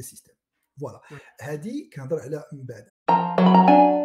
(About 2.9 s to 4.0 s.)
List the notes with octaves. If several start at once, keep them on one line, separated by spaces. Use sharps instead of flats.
F3 A#5
F#3 A#5
B5
A#5
D4 G#5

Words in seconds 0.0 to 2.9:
systèmes voilà هذه كنهضر على من بعد.